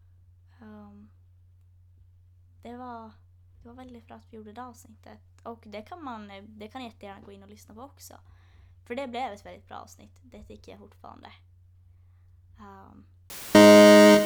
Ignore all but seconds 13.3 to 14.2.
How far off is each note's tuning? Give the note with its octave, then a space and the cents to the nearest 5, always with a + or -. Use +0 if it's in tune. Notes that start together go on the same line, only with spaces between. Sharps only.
G#3 +0 D#4 +0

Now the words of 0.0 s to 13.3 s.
Um, det, var, det var väldigt bra att vi gjorde det avsnittet. Och det kan man det kan jättegärna gå in och lyssna på också. För det blev ett väldigt bra avsnitt. Det tycker jag fortfarande. Um,